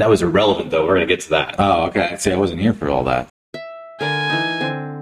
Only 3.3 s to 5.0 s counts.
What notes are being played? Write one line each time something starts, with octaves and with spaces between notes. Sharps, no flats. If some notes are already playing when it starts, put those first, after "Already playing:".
E5
D3 A#4 D5 G#5
E3 D#4
D3 C4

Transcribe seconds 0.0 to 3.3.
that was irrelevant, though. We're gonna get to that. Oh, okay. See, I wasn't here for all that.